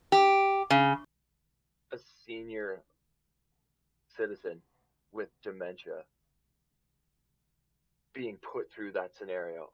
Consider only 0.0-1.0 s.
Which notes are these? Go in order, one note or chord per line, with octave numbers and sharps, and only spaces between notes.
G4
C#3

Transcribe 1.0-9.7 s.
a senior citizen with dementia being put through that scenario.